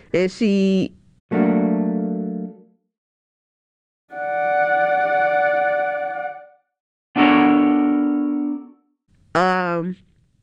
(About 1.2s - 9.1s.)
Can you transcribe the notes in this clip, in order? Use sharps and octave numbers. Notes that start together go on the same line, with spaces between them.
F#3 A3 A#3 D4 F#4
D5 F#5
B3 D4 F#4 A4 A#4 C#5